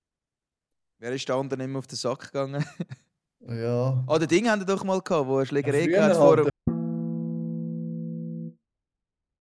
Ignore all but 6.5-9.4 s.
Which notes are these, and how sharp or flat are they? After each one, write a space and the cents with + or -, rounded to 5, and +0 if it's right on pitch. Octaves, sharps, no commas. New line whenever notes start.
E3 +15 A#3 -35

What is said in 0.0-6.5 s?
Wer ist der andere immer auf den Sack gegangen? ja. Ah, den Ding haben wir doch mal gehabt, wo er Schlägerei gehabt halt vor der